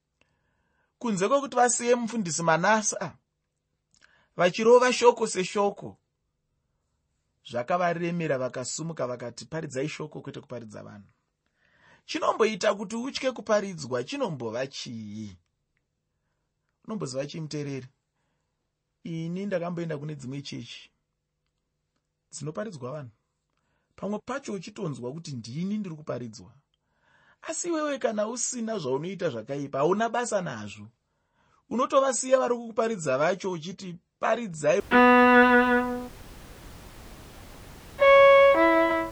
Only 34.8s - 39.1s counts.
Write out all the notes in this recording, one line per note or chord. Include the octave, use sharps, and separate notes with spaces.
B3
C#5
E4